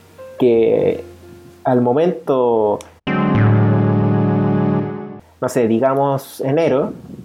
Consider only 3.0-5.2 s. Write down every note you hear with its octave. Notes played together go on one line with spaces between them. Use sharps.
D3 F#3 G#3 C4
A2